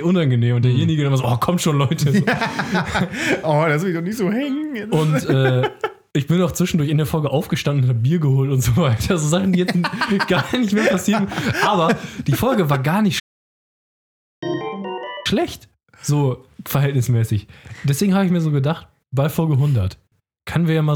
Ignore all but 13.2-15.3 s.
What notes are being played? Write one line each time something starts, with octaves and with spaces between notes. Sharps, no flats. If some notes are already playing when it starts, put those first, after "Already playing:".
C#3 E3 D#4 F4 G6 A#6
A4 G5 C6
G3
F#4 B4 A#5
D5 B5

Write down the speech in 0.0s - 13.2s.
unangenehm und derjenige immer so, oh, kommt schon, Leute. So. Oh, das will ich doch nicht so hängen. Und äh, ich bin auch zwischendurch in der Folge aufgestanden und habe Bier geholt und so weiter. So Sachen, die jetzt gar nicht mehr passieren. Aber die Folge war gar nicht